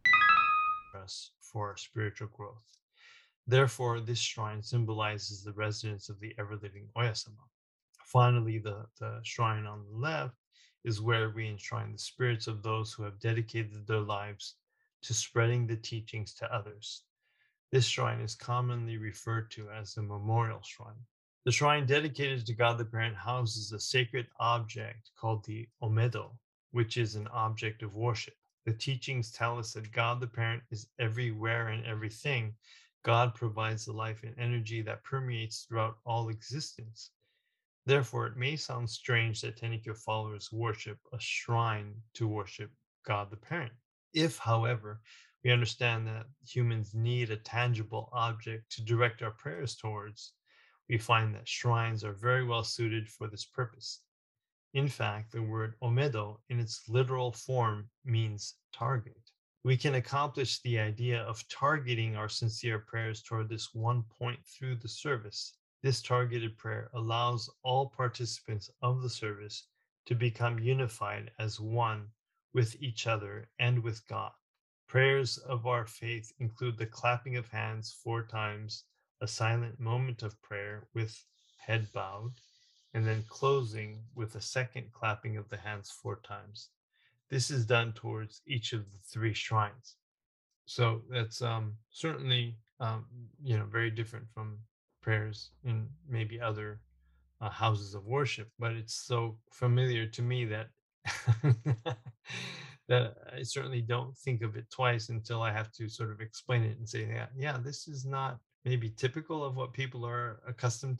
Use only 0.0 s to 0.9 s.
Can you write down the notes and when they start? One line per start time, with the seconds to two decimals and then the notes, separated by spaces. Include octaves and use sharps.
0.05 B6
0.13 D#6
0.21 G#6
0.29 E6
0.37 D#6